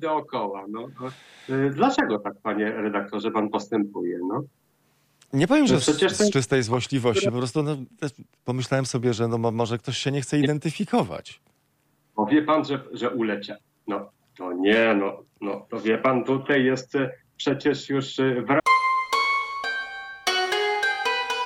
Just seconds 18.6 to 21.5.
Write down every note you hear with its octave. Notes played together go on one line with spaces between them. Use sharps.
C6
C#6
G5
F#4
G#4
G5
B4
B4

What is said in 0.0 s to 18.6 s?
dookoła, no. Y, dlaczego tak, panie redaktorze, pan postępuje, no? Nie powiem, że z, z czystej złośliwości, po prostu no, pomyślałem sobie, że no, może ktoś się nie chce identyfikować. Bo wie pan, że, że uleciał. No to nie, no, no to wie pan, tutaj jest e, przecież już e,